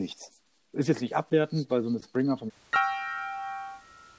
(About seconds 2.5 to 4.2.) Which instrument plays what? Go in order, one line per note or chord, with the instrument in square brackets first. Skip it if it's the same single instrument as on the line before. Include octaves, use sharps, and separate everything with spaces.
[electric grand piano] G5 C#6 E6 F6 A#6